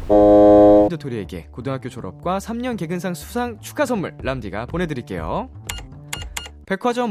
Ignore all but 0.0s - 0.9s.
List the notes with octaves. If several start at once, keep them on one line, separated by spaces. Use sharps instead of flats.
G#2